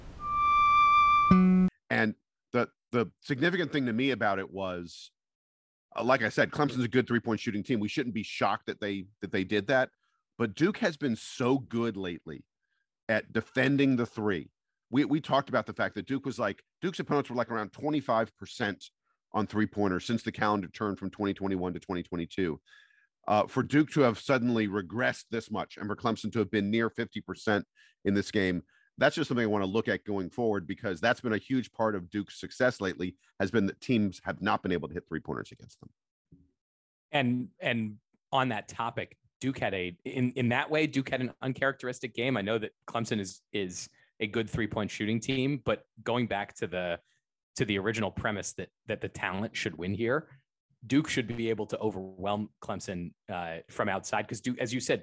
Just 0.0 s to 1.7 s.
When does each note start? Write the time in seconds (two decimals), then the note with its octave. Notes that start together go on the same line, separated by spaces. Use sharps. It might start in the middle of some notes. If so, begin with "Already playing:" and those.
0.21 D6
1.31 F#3